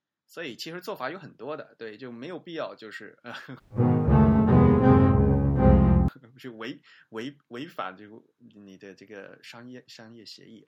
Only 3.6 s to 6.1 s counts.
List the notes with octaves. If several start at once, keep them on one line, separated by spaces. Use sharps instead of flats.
G#2 B2 D#3
C#2 F#2 D#3 G#3 A3
F1 D#2 A2 C3 G#3 B3
F#1 D#2 C3 G#3 C4
C#2
C2 F2 C3 F3 G#3 C4